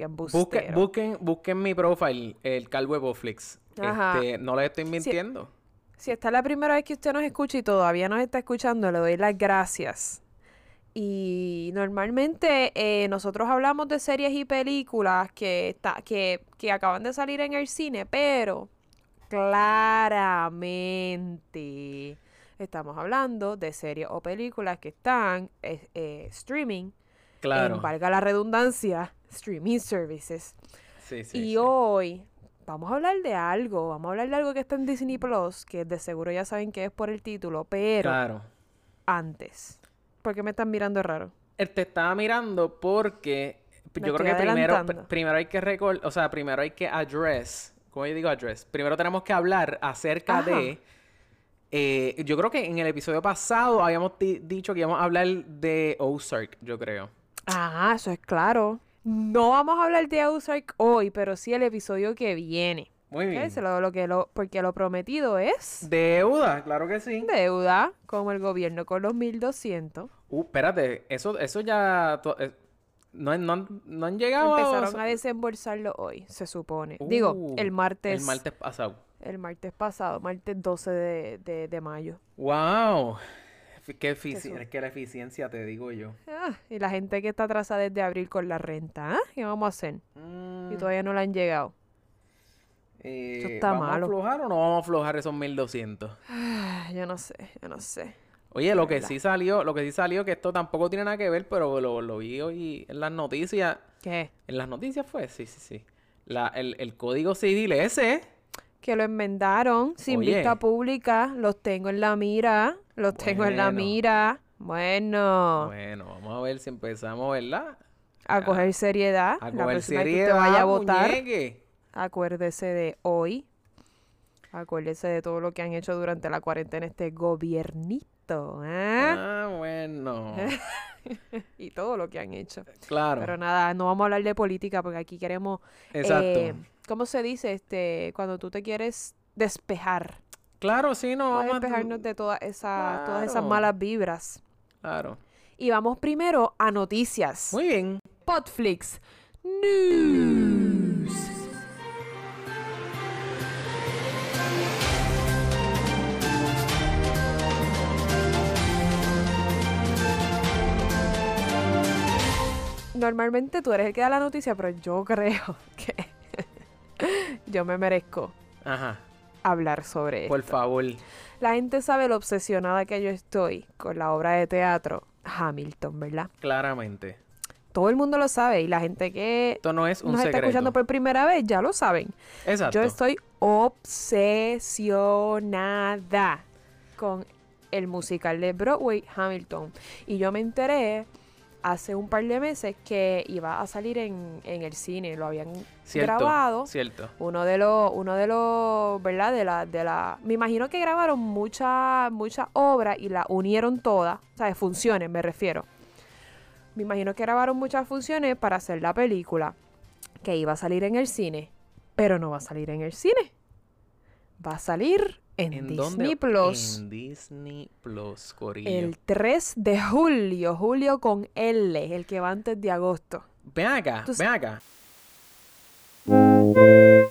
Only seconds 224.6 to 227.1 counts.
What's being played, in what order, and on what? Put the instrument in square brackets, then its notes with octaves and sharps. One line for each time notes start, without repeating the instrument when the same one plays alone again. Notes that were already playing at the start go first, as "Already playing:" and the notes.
[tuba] G#2 [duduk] C4
[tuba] A2 [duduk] C5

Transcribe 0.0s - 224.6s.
qué embustero. Busquen, busquen, busquen mi profile, el Calvo Boflix. Ajá. Este, no les estoy mintiendo. Si esta es la primera vez que usted nos escucha y todavía nos está escuchando, le doy las gracias. Y normalmente eh, nosotros hablamos de series y películas que, está, que, que acaban de salir en el cine, pero claramente estamos hablando de series o películas que están eh, eh, streaming, Claro. en, valga la redundancia, streaming services. Sí, sí, y sí. hoy vamos a hablar de algo, vamos a hablar de algo que está en Disney Plus, que de seguro ya saben que es por el título, pero Claro. antes. ¿Por qué me están mirando raro? Él te estaba mirando porque Me yo creo que primero, primero hay que recordar, o sea, primero hay que address, ¿cómo yo digo address? Primero tenemos que hablar acerca Ajá. de, eh, yo creo que en el episodio pasado habíamos di- dicho que íbamos a hablar de Ozark, yo creo. Ah, eso es claro. No vamos a hablar de Ozark hoy, pero sí el episodio que viene. Muy bien. Se lo- lo que lo, porque lo prometido es Deuda, claro que sí. deuda, como el gobierno con los 1200. Uh, espérate, eso, eso ya, eh, no, han- no, no han llegado Empezaron a desembolsarlo hoy, se supone. Digo, Uh, el martes. El martes pasado. El martes pasado, martes 12 de, de, de mayo. ¡Wow! Qué Eso. efici- es que la eficiencia, te digo yo. Ah, y la gente que está atrasada desde abril con la renta, ¿ah? ¿Qué vamos a hacer? Mm, Y todavía no le han llegado. eh, Eso está ¿Vamos malo. a aflojar o no vamos a aflojar esos 1200? Ah, yo no sé, yo no sé. Oye, lo que sí salió, lo que sí salió, que esto tampoco tiene nada que ver, pero lo, lo vi hoy en las noticias. ¿Qué? En las noticias fue, sí, sí, sí. La, el, el código civil ese, que lo enmendaron sin Oye. vista pública. Los tengo en la mira. Los tengo en la mira. Bueno, Bueno, vamos a ver si empezamos, ¿verdad? a coger seriedad. A la coger vez que seriedad, usted vaya a votar, muñeque. acuérdese de hoy. Acuérdese de todo lo que han hecho durante la cuarentena este gobiernito. ¿eh? Ah, bueno. Y todo lo que han hecho. Claro. Pero nada, no vamos a hablar de política porque aquí queremos. Exacto. eh, ¿Cómo se dice? Este, cuando tú te quieres despejar. Claro, sí, no. Vamos a despejarnos de toda esa, todas esas malas vibras. Claro. Y vamos primero a noticias. Muy bien. Podflix News. Normalmente tú eres el que da la noticia, pero yo creo que yo me merezco Ajá. hablar sobre Por esto. favor. La gente sabe lo obsesionada que yo estoy con la obra de teatro Hamilton, ¿verdad? Claramente. Todo el mundo lo sabe y la gente que Esto no es un nos está secreto. escuchando por primera vez ya lo saben. Exacto. Yo estoy obsesionada con el musical de Broadway Hamilton. Y yo me enteré hace un par de meses que iba a salir en, en el cine. Lo habían Cierto. grabado. Cierto. Uno de los, uno de los, ¿verdad? De la, de la. Me imagino que grabaron muchas, muchas obras y la unieron todas. O sea, funciones, me refiero. Me imagino que grabaron muchas funciones para hacer la película. Que iba a salir en el cine. Pero no va a salir en el cine. Va a salir en, ¿En Disney dónde? Plus. En Disney Plus, Corillo. El 3 de julio. Julio con L. El que va antes de agosto. Ven acá, ven acá.